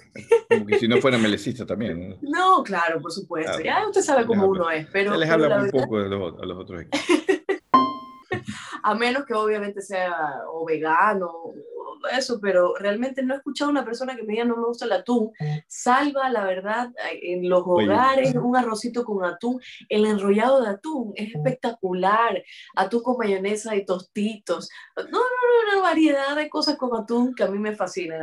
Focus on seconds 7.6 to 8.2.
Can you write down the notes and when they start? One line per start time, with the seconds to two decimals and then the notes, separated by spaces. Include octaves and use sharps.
7.74 C6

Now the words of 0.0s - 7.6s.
Eh, Como que si no fuera melecista también. ¿no? claro, por supuesto. Ya usted sabe cómo uno es, pero... Se les habla muy poco a los, a los otros equipos.